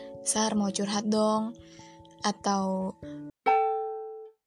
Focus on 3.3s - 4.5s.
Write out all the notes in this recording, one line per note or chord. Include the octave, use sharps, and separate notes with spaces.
A4 G5 A5